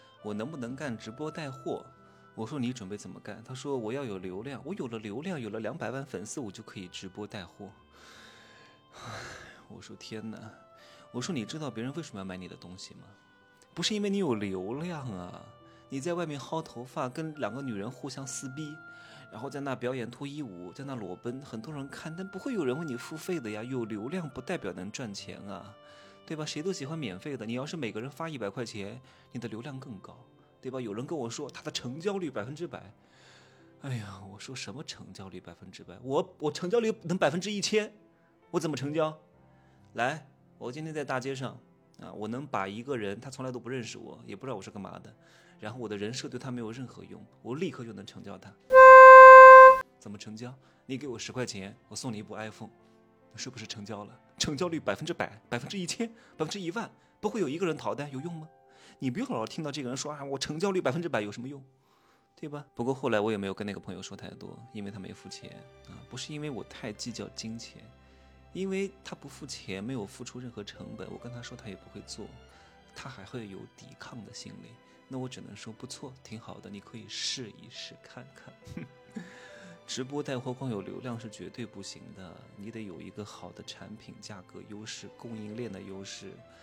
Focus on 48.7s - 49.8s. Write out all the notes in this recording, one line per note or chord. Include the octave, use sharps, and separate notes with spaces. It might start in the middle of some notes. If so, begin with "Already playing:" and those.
C5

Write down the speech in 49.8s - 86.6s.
怎么成交？你给我十块钱，我送你一部 iPhone，是不是成交了？成交率百分之百，百分之一千，百分之一万，不会有一个人逃单，有用吗？你不要老听到这个人说啊，我成交率百分之百有什么用？对吧？不过后来我也没有跟那个朋友说太多，因为他没付钱啊，不是因为我太计较金钱。因为他不付钱，没有付出任何成本，我跟他说他也不会做，他还会有抵抗的心理。那我只能说不错，挺好的，你可以试一试看看。直播带货光有流量是绝对不行的，你得有一个好的产品、价格优势、供应链的优势。